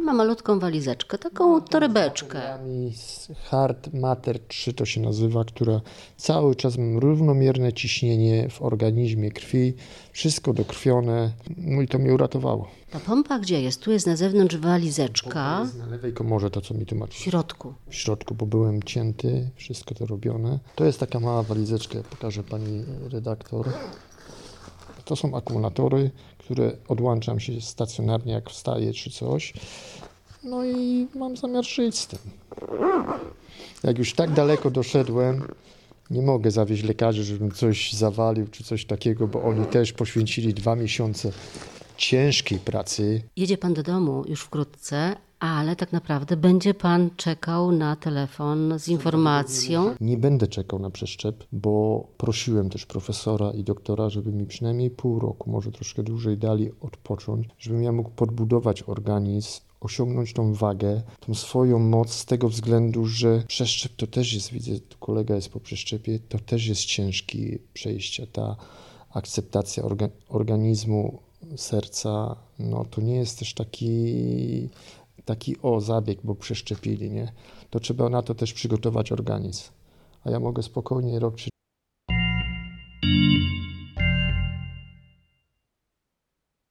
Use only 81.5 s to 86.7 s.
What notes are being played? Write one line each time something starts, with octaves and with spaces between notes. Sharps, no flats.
B1 A#2 F3
F2 C#3 F#3 A#3 D4
G1 F2 C3 F3